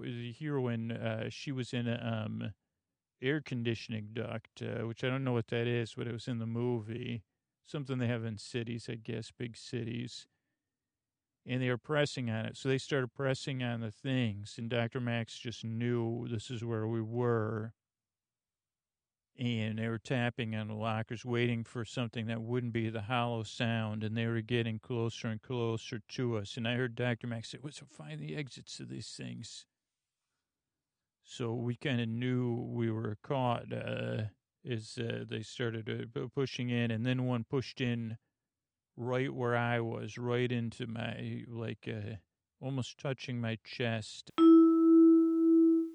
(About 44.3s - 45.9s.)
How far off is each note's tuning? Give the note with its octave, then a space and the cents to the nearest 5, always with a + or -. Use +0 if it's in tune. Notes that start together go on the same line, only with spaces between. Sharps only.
E4 -10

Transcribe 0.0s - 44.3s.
the heroine, uh, she was in a um, air conditioning duct, uh, which I don't know what that is, but it was in the movie. Something they have in cities, I guess, big cities. And they were pressing on it, so they started pressing on the things, and Dr. Max just knew this is where we were and they were tapping on the lockers, waiting for something that wouldn't be the hollow sound, and they were getting closer and closer to us. And I heard Dr. Max say, "What's find the exits to these things?" So we kind of knew we were caught uh, as uh, they started uh, pushing in, and then one pushed in right where I was, right into my like uh, almost touching my chest.